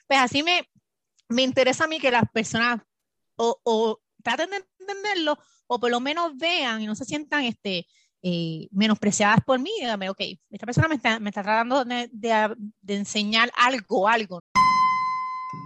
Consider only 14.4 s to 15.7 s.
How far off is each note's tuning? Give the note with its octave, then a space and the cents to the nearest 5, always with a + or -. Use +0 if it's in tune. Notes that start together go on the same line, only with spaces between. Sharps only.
C6 -35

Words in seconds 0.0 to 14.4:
Pues así me, me interesa a mí que las personas o, o traten de entenderlo o por lo menos vean y no se sientan este, eh, menospreciadas por mí. Dígame, ok, esta persona me está, me está tratando de, de, enseñar algo, algo.